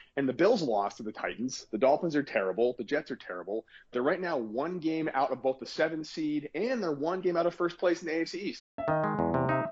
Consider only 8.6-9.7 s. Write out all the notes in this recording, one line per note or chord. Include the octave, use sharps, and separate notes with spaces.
E5
D#3 D#5
G#3
E2
C3
D#4 E5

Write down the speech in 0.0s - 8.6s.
And the Bills lost to the Titans. The Dolphins are terrible. The Jets are terrible. They're right now one game out of both the seven seed and they're one game out of first place in the AFC East.